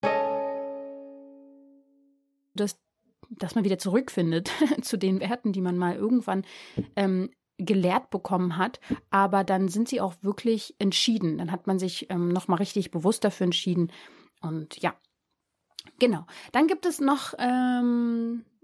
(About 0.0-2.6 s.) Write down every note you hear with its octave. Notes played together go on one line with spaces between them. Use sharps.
C#4 A4 D#5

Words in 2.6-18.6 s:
dass, dass man wieder zurückfindet zu den Werten, die man mal irgendwann ähm, gelehrt bekommen hat, aber dann sind sie auch wirklich entschieden. Dann hat man sich ähm, nochmal richtig bewusst dafür entschieden. Und ja, genau. Dann gibt es noch ähm,